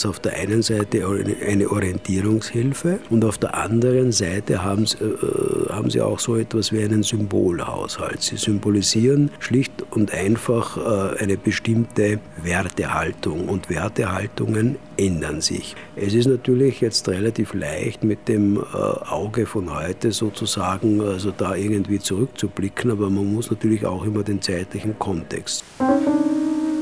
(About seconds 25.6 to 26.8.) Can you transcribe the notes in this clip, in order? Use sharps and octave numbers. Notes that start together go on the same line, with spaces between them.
C4
C#4 D#4
D4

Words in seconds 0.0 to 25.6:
auf der einen Seite eine Orientierungshilfe und auf der anderen Seite haben sie, äh, haben sie auch so etwas wie einen Symbolhaushalt. Sie symbolisieren schlicht und einfach äh, eine bestimmte Wertehaltung und Wertehaltungen ändern sich. Es ist natürlich jetzt relativ leicht mit dem äh, Auge von heute sozusagen, also da irgendwie zurückzublicken, aber man muss natürlich auch immer den zeitlichen Kontext